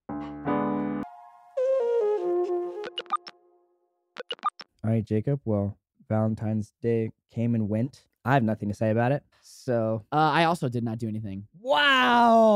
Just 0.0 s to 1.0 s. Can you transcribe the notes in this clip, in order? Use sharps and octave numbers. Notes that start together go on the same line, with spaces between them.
D2
D3 G#3 B3 D4